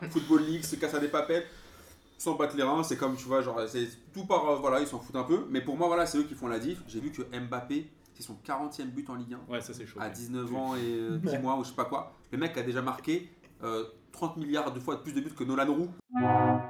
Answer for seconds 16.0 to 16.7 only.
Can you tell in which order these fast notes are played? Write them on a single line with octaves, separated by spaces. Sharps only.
B3 G#2 B2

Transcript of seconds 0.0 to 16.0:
Football Leaks, se casse à des papels, sans battre les reins. C'est comme, tu vois, genre, c'est tout par. euh, voilà, ils s'en foutent un peu. Mais pour moi, voilà, c'est eux qui font la diff. J'ai vu que Mbappé, c'est son 40e but en Ligue 1 Ouais, ça c'est chaud. à 19 ans et euh, 10 mois ou je sais pas quoi. Le mec a déjà marqué euh, 30 milliards de fois plus de buts que Nolan Roux.